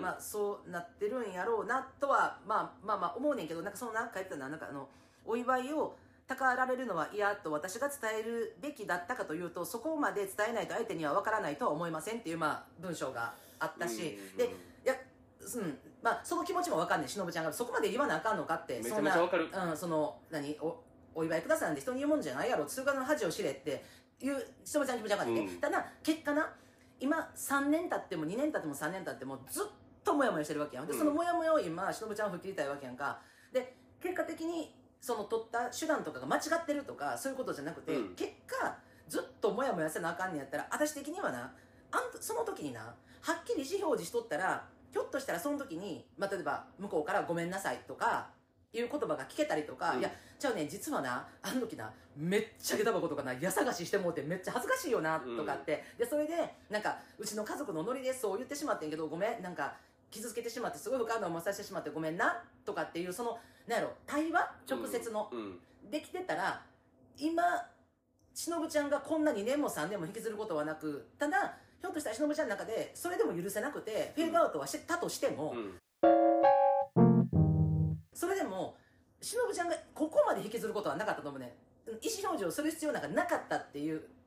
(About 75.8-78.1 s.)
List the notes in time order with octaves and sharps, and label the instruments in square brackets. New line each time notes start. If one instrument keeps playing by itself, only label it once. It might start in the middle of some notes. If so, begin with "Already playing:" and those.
[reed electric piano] E4 C#5 D5 F5
C#5 G5 G#5
C3 F3 A3 A#3
E2 G2 D#3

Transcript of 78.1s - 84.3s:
それでもしのぶちゃんがここまで引きずることはなかったと思うねうん。意思表示をする必要なんかなかったっていう